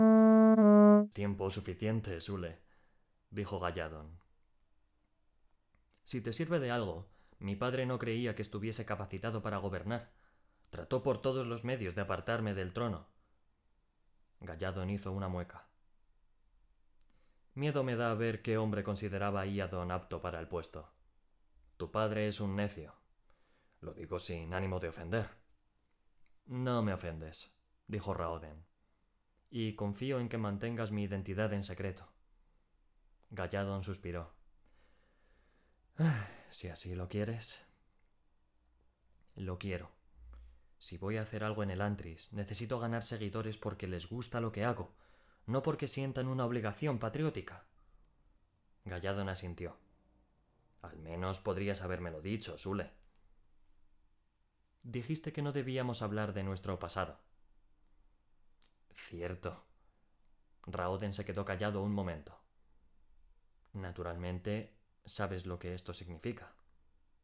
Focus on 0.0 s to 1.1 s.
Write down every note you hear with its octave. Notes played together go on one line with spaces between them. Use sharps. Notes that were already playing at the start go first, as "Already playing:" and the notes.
Already playing: A3
A3
G#3